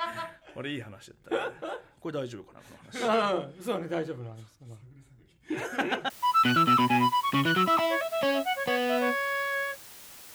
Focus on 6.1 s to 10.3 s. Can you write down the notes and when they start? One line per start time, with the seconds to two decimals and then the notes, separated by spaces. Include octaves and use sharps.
6.22 B5
6.34 E6
6.45 B2 F#6
6.56 E3 E6
6.67 B2 E6
6.78 B2 B5
6.89 B2 G#5
7.00 B5
7.12 B5
7.23 C#6
7.33 C#3 C#6
7.45 E3 F#6
7.56 F#3 E6
7.68 E4 E6
7.78 E4 E5
7.90 C#5
8.01 E5
8.11 E5
8.22 C#4 C#5
8.34 E5
8.45 F#5
8.56 C#5
8.67 B3 C#5
8.89 E5
9.01 C#5